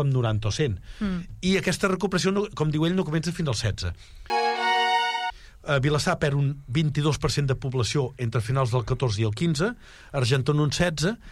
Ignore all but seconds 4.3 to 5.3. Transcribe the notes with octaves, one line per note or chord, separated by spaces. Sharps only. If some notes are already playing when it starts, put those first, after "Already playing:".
Already playing: A#3 F#4 G#5
F#5 A#5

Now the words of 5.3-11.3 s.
Uh, Vilassar perd un 22% de població entre finals del 14 i el 15, Argentona un 16,